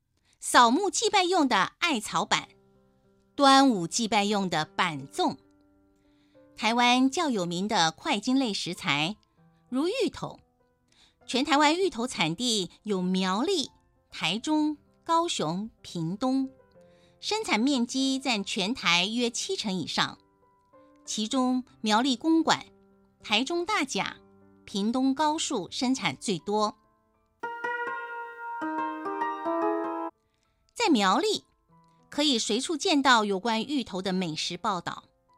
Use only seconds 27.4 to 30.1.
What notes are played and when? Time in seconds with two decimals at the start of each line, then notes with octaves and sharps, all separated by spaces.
27.43 A#4
27.64 A#4
27.87 C5
28.61 D#4
28.78 C5
29.05 G4
29.21 A#5
29.45 E4
29.62 G#4
29.84 C5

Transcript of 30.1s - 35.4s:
在苗栗，可以随处见到有关芋头的美食报道，